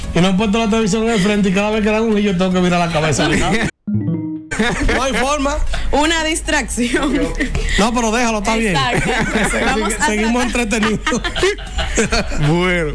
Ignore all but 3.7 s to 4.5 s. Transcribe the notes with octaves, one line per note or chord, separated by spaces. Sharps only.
G#3
A2
D4
E3
D#4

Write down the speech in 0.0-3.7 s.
Y no han puesto la televisión en el frente y cada vez que da un hit yo tengo que mirar la cabeza.